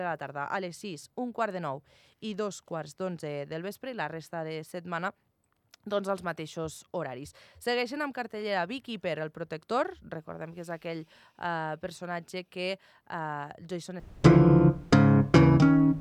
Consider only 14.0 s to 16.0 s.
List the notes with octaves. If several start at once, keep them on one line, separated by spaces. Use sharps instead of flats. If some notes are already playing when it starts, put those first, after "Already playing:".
C#2 D3 E3 F3
G#2 C#3
G#1 D#2 C#3 E3
D#3 C#4